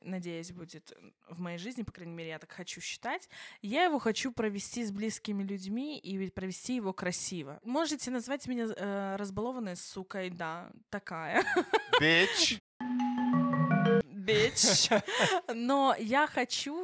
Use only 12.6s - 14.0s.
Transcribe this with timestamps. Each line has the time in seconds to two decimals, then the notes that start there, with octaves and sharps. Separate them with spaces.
12.80 B3
13.00 G#5
13.18 B3
13.33 E3
13.53 D#3
13.71 G3
13.85 A#4